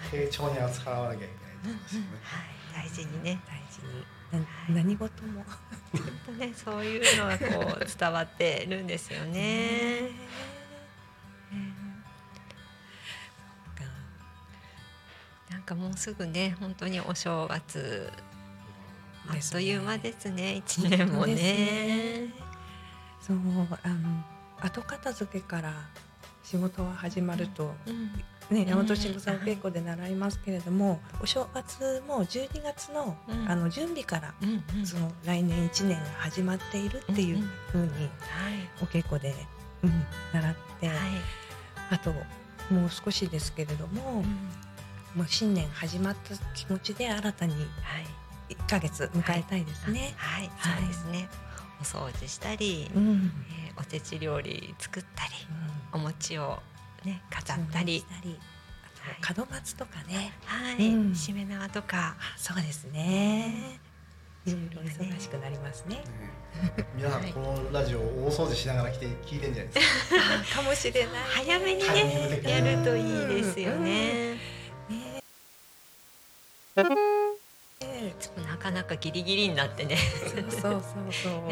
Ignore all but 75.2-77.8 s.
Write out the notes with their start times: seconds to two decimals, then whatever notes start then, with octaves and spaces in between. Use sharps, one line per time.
76.77 G3
76.83 F4
76.89 C#4
76.95 G#4